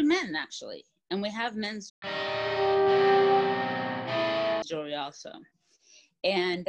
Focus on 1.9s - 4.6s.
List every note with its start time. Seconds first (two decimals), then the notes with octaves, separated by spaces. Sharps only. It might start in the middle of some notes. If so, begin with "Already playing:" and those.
2.04 G3 D#4
2.46 G4
2.87 B2 F#3 C4
4.08 A3 E4 G#4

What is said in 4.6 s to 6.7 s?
jewelry also. And